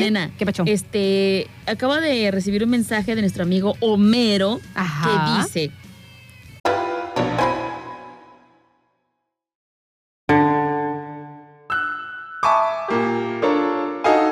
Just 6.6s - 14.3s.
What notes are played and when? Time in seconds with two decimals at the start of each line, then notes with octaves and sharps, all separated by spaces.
6.65 E3 G3 E4 F4 G4 B4
7.16 A#1 B2 D4 C#5
7.38 F#3 E4 C5 G#5 B5
10.29 D3
11.70 E6 F#6
12.43 E5 G#5 A5 B5 C#6 D6
12.88 A#2 A#3 G4
13.42 D4 F4 A4 A#4 C#5
14.04 D#4 F#4 A4 D#5 F5 G#5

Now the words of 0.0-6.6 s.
nena. ¿Qué pacho? Este, acabo de recibir un mensaje de nuestro amigo Homero Ajá. que dice: